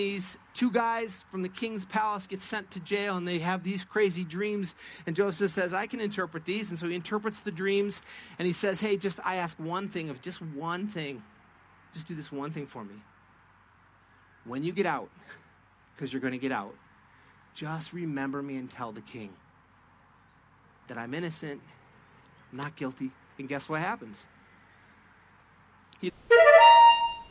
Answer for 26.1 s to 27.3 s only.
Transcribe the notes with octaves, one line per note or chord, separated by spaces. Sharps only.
A#4
E5
D5
E5
A#5